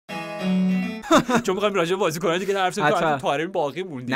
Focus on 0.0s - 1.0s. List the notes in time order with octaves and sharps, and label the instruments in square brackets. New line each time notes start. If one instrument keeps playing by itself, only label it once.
[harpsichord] E3 G#3
D3 F#3
B3
A3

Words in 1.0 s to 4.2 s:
چون می‌خوایم راجع به بازیکنان دیگه حرف تو تارمی باقی موندیم.